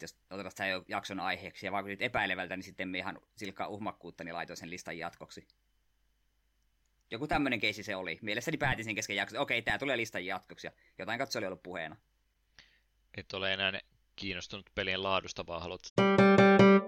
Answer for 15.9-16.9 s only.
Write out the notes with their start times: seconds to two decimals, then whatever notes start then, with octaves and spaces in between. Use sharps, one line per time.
15.98 G3
16.18 G3
16.38 G3
16.59 G3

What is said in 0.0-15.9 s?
jos otetaan tämä jakson aiheeksi ja vaikutit epäilevältä, niin sitten me ihan silkkaa uhmakkuutta niin laitoin sen listan jatkoksi. Joku tämmöinen keisi se oli. Mielestäni päätin sen kesken jaksossa. Okei, tämä tulee listan jatkoksi. Ja jotain katsoa oli ollut puheena. Et ole enää kiinnostunut pelien laadusta, vaan haluat